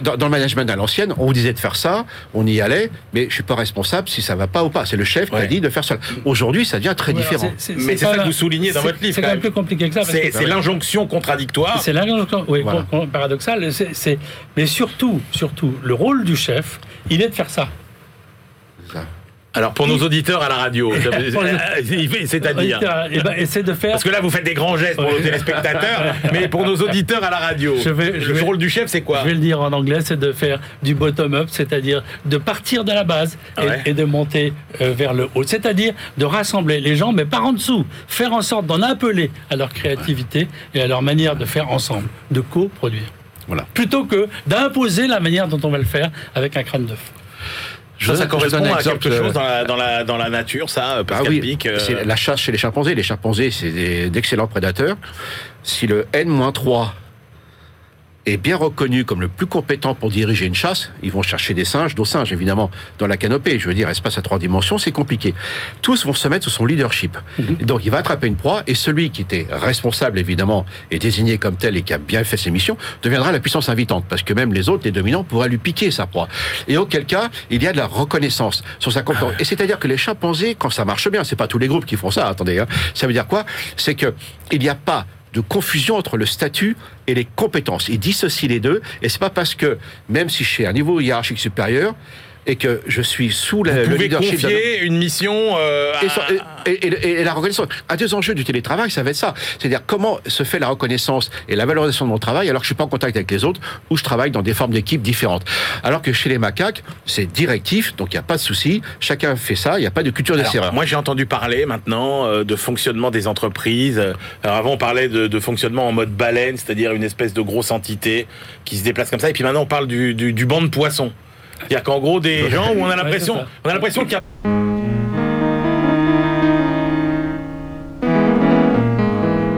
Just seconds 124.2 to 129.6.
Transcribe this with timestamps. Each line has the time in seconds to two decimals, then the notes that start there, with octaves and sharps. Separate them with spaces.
124.45 G#2 G#3
124.81 A#2
125.17 D#3 A#3
125.41 D#4
125.64 E4
125.83 C#4
125.89 D#4
126.07 E4
126.24 D#4
126.42 D#4
126.59 C#4
128.02 E3 B3
128.15 G#3
128.27 A#3
128.39 E3 C#4
128.51 B3
128.74 A#2 A#3
128.99 G#3
129.10 G#2
129.23 E3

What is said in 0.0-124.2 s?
dans, dans le management à l'ancienne, on vous disait de faire ça, on y allait, mais je suis pas responsable si ça va pas ou pas. C'est le chef qui a dit de faire ça. Aujourd'hui, ça devient très différent. Mais c'est ça que vous soulignez dans votre livre, C'est quand quand même plus compliqué que ça. parce C'est que- c'est l'injonction contradictoire. C'est l'injonction, oui, Voilà. con- con- paradoxal. c'est- c'est- mais surtout, surtout, le rôle du chef, il est de faire ça. Ça. Alors pour nos auditeurs à la radio, c'est-à-dire Et ben, et c'est de faire. Parce que là, vous faites des grands gestes pour nos téléspectateurs, mais pour nos auditeurs à la radio, Je vais- je le vais- rôle du chef, c'est quoi Je vais le dire en anglais, c'est de faire du bottom-up, c'est-à-dire de partir de la base et, Ouais. et de monter euh, vers le haut. C'est-à-dire de rassembler les gens, mais par en dessous. Faire en sorte d'en appeler à leur créativité et à leur manière de faire ensemble, de coproduire. Voilà. Plutôt que d'imposer la manière dont on va le faire avec un crâne d'œuf. Ça, ça je correspond à quelque chose euh, dans la, dans la, dans la nature, ça, Ah Pascal oui, Pic, euh, c'est la chasse chez les chimpanzés. Les chimpanzés, c'est d'excellents prédateurs. Si le N-3 est bien reconnu comme le plus compétent pour diriger une chasse, ils vont chercher des singes, d'autres singes évidemment, dans la canopée. Je veux dire, espace à trois dimensions, c'est compliqué. Tous vont se mettre sous son leadership. Et Donc il va attraper une proie et celui qui était responsable évidemment et désigné comme tel et qui a bien fait ses missions deviendra la puissance invitante parce que même les autres, les dominants, pourraient lui piquer sa proie. Et auquel cas, il y a de la reconnaissance sur sa compétence. Et c'est-à-dire que les chimpanzés, quand ça marche bien, c'est pas tous les groupes qui font ça. Attendez, hein. ça veut dire quoi? C'est que il n'y a pas de confusion entre le statut et les compétences. Ils dissocient les deux, et c'est pas parce que, même si je suis un niveau hiérarchique supérieur, et que je suis sous la- vous le leadership confier une mission euh, et, à- so- et- et- et la reconnaissance. Un des enjeux du télétravail, ça va être ça. C'est-à-dire comment se fait la reconnaissance et la valorisation de mon travail alors que je suis pas en contact avec les autres ou je travaille dans des formes d'équipe différentes. Alors que chez les macaques, c'est directif, donc il n'y a pas de souci. Chacun fait ça, il n'y a pas de culture des erreurs. moi, j'ai entendu parler maintenant euh, de fonctionnement des entreprises. Alors, avant, on parlait de, de fonctionnement en mode baleine, c'est-à-dire une espèce de grosse entité qui se déplace comme ça. Et puis maintenant, on parle du, du, du banc de poissons. C'est-à-dire qu'en gros, des gens où on a l'impression, on a l'impression qu'il n'y a